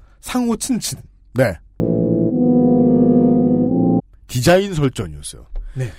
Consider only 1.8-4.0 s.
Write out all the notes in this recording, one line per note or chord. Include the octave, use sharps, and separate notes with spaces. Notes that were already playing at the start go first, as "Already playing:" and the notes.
Already playing: A#1 A2 E3
G#1 G#2 F3 A#3 B3
A#1 A2 F3 C4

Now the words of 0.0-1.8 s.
상호 친친. 네.